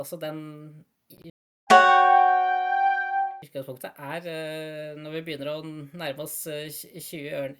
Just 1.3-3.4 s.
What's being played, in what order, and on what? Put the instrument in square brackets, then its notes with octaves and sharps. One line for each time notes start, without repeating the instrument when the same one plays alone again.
[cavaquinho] F#4 C#5 F#5 [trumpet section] G5